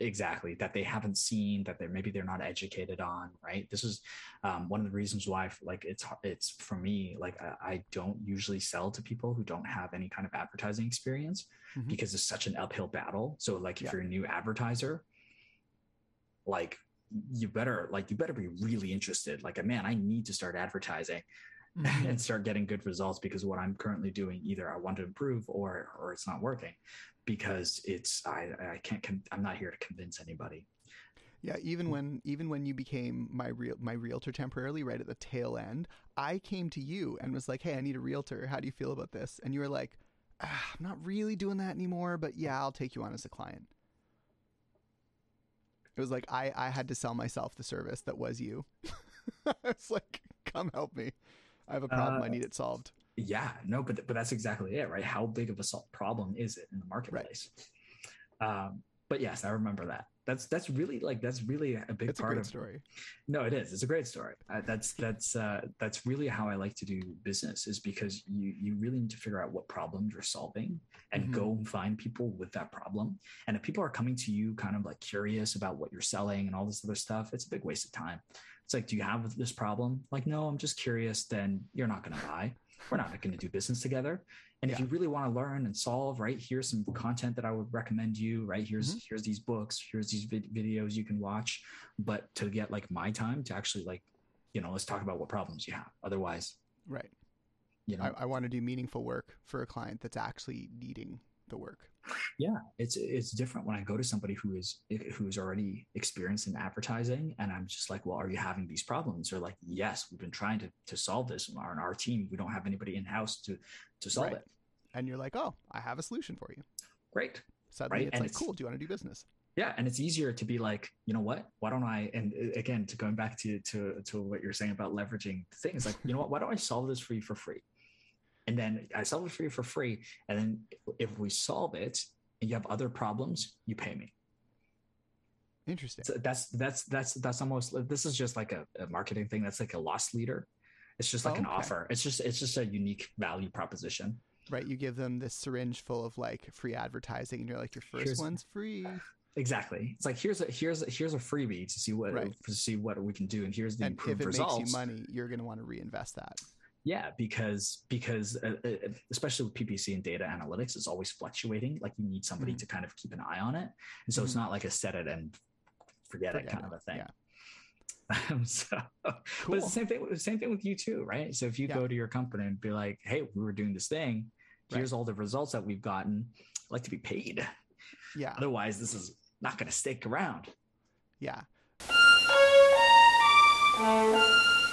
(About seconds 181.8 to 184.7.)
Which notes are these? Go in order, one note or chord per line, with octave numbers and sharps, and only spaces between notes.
F6
C#5
A#5
D6
A3
F6